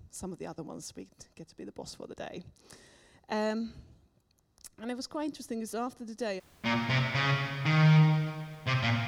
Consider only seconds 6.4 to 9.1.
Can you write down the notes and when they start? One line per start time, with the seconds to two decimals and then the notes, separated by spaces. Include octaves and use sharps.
6.64 A#2
6.90 C3
7.15 C#3
7.66 D#3
8.66 C3
8.82 A#2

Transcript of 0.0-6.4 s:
Some of the other ones we get to be the boss for the day. Um, and it was quite interesting because after the day